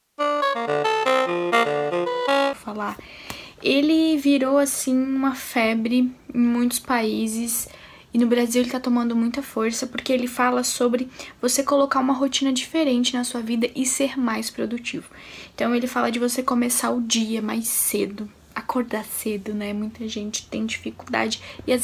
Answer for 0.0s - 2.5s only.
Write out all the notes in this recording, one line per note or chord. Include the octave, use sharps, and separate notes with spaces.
D4
C#5
A#3
D3
A4
C4
F3
A#3
D3
F3
B4
C#4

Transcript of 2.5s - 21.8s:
falar? Ele virou assim uma febre em muitos países e no Brasil ele tá tomando muita força porque ele fala sobre você colocar uma rotina diferente na sua vida e ser mais produtivo. Então ele fala de você começar o dia mais cedo, acordar cedo, né? Muita gente tem dificuldade e às